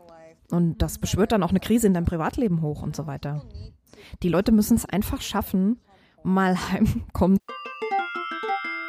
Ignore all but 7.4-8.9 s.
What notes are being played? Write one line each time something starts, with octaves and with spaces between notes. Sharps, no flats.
C5 D6
C5 E7
A4 C7
G4
F4 F6
F4 E6
E4 G6
A4
G4 C7
E4 C7